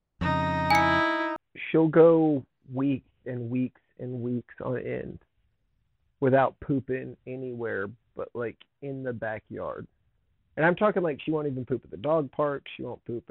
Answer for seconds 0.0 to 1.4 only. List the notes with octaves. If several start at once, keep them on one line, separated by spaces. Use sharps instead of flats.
F2 C#3 D#4
E4 G#5 C#7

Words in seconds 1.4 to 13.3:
she'll go weeks and weeks and weeks on end without pooping anywhere but like in the backyard. And I'm talking like she won't even poop at the dog park, she won't poop